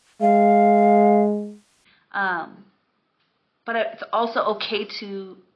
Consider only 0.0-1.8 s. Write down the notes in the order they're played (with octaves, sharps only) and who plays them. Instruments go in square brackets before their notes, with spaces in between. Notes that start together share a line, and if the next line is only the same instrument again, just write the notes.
[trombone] G#3 [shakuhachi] F5